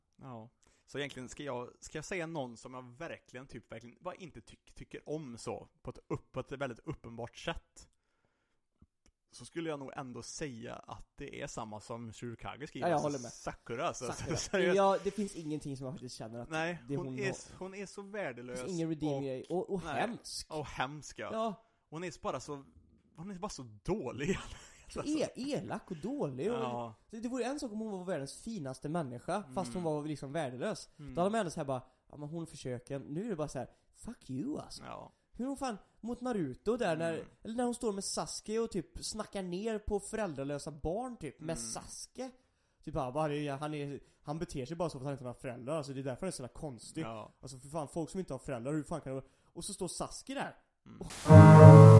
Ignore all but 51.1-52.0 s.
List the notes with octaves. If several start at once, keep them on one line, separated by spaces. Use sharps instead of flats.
G#2 D#3
A2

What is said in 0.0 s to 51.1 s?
Ja. Så egentligen ska jag, ska jag säga någon som jag verkligen typ verkligen bara inte tyck, tycker om så, på ett, upp, på ett väldigt uppenbart sätt. Så skulle jag nog ändå säga att det är samma som Shurikage skriver. Ja, jag alltså håller med. Sakura alltså. Sakura. Ja, det finns ingenting som jag faktiskt känner att Nej, det hon, hon är, har- hon är så det värdelös. finns ingen redeeming och. Och, och nej. hemsk. och hemsk ja. Ja, Hon är bara så, hon är bara så dålig. så e elak och dålig och, Ja. det, vore en sak om hon var världens finaste människa, fast hon Mm. var liksom värdelös. Mm. Då hade man ändå såhär bara, ja men hon försöker, nu är det bara så här: fuck you alltså. Ja. Hur hon fan, mot Naruto där när, Mm. eller när hon står med Sasuke och typ snackar ner på föräldralösa barn typ, med Mm. Sasuke Typ bara, det är- han är, han beter sig bara så för att han inte har några föräldrar, alltså det är därför han är så jävla konstig Ja. Alltså för fan, folk som inte har föräldrar, hur fan kan de... Och så står Sasuke där, Mm.